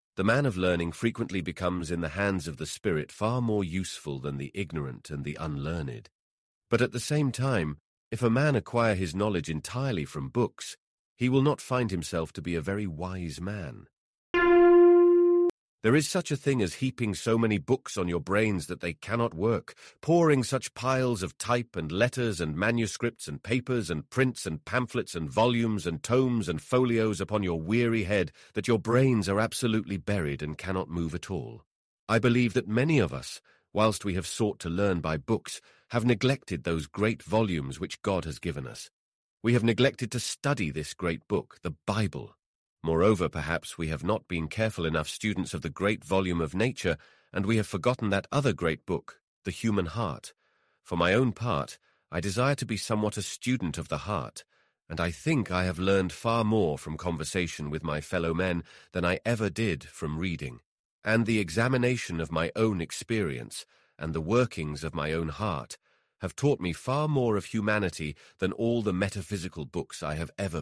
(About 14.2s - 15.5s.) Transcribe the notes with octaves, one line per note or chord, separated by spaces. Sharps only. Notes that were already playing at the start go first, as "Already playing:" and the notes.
F4